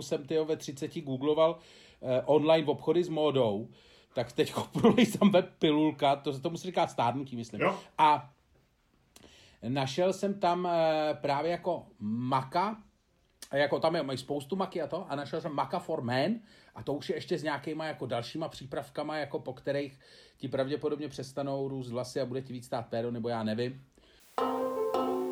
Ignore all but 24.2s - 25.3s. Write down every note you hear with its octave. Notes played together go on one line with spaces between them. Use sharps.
C4 A#4
C5
A4
C4 F#4